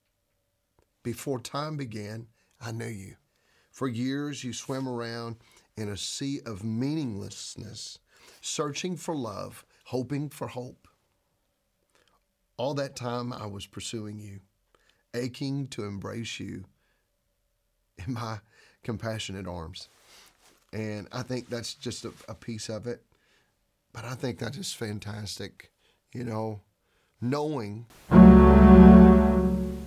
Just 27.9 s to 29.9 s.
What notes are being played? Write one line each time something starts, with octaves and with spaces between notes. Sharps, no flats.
C#2 F#3 G3 A3